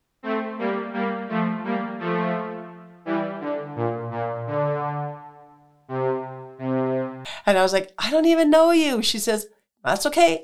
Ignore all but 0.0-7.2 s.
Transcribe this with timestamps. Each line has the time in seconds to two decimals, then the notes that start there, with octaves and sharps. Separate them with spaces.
0.23 A3 C4
0.58 G3 A#3
0.93 G3 A#3
1.29 F3 A3
1.64 G3 A#3
1.99 F3 A3
3.05 E3 G3
3.41 D3
3.76 A#2
4.11 A#2
4.47 D3
5.88 C3
6.59 C3